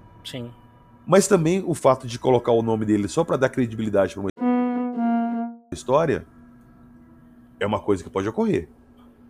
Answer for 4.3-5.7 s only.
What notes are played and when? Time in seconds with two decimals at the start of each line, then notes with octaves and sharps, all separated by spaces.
4.39 B3
4.96 A#3